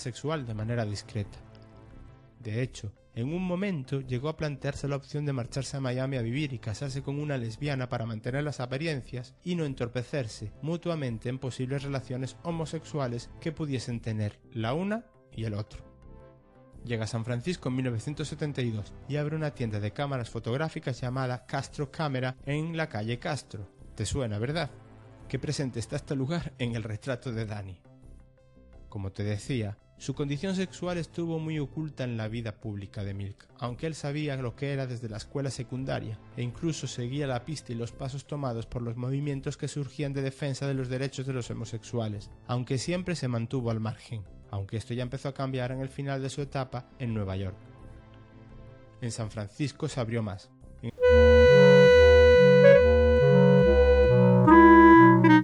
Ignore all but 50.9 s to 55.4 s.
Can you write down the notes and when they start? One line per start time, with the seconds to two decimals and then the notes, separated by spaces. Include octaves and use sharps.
51.00 D#2 B4
51.44 C#3 F#3
51.87 D#2
52.32 C#3 F#3
52.64 C#5
52.74 D#2 B4
53.19 C#3 F#3
53.62 C#2
54.05 B2 F#3
54.45 D#4
54.49 C#2 E4
54.93 B2 F#3
55.22 E4
55.29 D#4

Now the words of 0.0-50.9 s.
sexual de manera discreta. De hecho, en un momento llegó a plantearse la opción de marcharse a Miami a vivir y casarse con una lesbiana para mantener las apariencias y no entorpecerse mutuamente en posibles relaciones homosexuales que pudiesen tener la una y el otro. Llega a San Francisco en 1972 y abre una tienda de cámaras fotográficas llamada Castro Cámara en la calle Castro. ¿Te suena, verdad? Qué presente está este lugar en el retrato de Dani. Como te decía, su condición sexual estuvo muy oculta en la vida pública de Milk, aunque él sabía lo que era desde la escuela secundaria e incluso seguía la pista y los pasos tomados por los movimientos que surgían de defensa de los derechos de los homosexuales, aunque siempre se mantuvo al margen, aunque esto ya empezó a cambiar en el final de su etapa en Nueva York. En San Francisco se abrió más. En